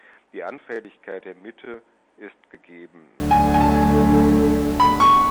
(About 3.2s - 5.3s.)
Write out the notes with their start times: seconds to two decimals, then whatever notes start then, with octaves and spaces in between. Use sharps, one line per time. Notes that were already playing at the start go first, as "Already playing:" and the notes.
Already playing: D2 D3 F#3 A3
3.31 G#5
3.54 G#5
3.61 A5
4.80 B5
5.00 C#6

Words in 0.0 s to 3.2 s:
Die Anfälligkeit der Mitte ist gegeben.